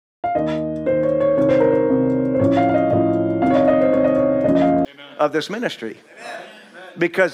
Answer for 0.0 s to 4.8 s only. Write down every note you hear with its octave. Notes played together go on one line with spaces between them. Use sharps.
F5
D#2 D#3 D#5
D#2 D#3 C5
C#5
C#5
C2 C3 D#3 C#5
C5
A#4
C5
C2 C3 D#3
C5
A1 A2 F3 C#5
F5
F5
D#5
A1 A2 F3 D#5
C2 C3 D#3 F5
C#5
D#5
D#5
C5
C2 C3 D#3 C#5
D#5
C#5
F#1 F#2 F3 D#5
D#5
F5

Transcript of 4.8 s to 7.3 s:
Amen. of this ministry Amen. because